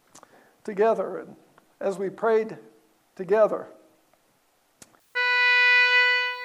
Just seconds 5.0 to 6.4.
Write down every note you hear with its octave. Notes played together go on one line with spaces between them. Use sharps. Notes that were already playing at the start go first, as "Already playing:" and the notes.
B4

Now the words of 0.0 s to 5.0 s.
together, and as we prayed together,